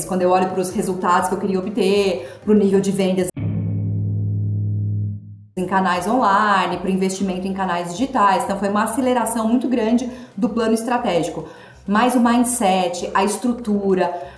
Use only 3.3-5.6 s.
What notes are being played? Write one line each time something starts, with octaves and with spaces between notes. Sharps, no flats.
G#2 E3 F3 C#4